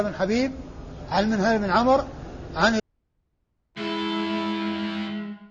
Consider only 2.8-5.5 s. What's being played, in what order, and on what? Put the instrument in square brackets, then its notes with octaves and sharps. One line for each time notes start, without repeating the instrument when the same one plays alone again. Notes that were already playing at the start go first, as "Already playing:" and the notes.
[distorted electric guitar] F2 A4 [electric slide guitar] G#3 [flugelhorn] E4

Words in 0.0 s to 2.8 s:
بن حبيب عن المنهار بن عمرو عن